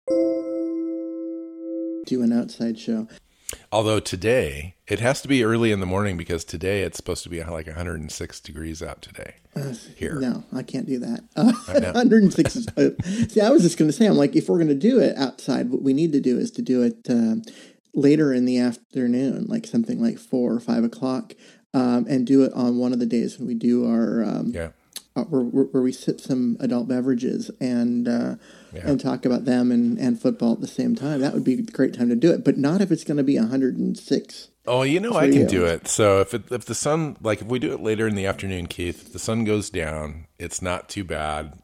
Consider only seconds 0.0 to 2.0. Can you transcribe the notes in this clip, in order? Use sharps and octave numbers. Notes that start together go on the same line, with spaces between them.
E4 C5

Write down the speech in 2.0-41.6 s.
Do an outside show. Although today it has to be early in the morning because today it's supposed to be like 106 degrees out today. Uh, here, no, I can't do that. Uh, 106. Is, uh, see, I was just going to say, I'm like, if we're going to do it outside, what we need to do is to do it uh, later in the afternoon, like something like four or five o'clock, um, and do it on one of the days when we do our um, yeah uh, where, where, we sip some adult beverages and uh, yeah. and talk about them and, and football at the same time. That would be a great time to do it, but not if it's going to be 106. Oh, you know I can do it. So if it, if the sun like if we do it later in the afternoon, Keith, if the sun goes down, it's not too bad.